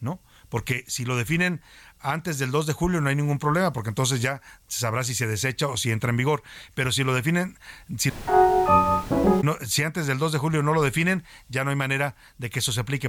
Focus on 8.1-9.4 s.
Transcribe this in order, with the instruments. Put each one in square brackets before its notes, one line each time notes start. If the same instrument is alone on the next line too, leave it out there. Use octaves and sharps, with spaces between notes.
[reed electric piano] F#4 G#4 F5 F#5 A#5
F#2 D5 A5 D#6
C2 C#4 E4 B4
F#3 G3 G#4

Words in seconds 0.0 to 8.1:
¿no? Porque si lo definen antes del 2 de julio no hay ningún problema, porque entonces ya se sabrá si se desecha o si entra en vigor. Pero si lo definen, si,